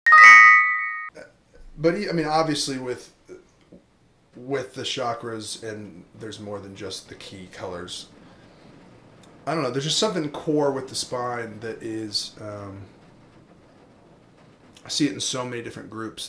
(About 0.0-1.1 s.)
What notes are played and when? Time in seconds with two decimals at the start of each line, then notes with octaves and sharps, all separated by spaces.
0.06 A#6
0.12 D#6
0.18 B6
0.24 C#7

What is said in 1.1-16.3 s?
but he- I mean, obviously with with the chakras, and there's more than just the key colors. I don't know. There's just something core with the spine that is. Um, I see it in so many different groups.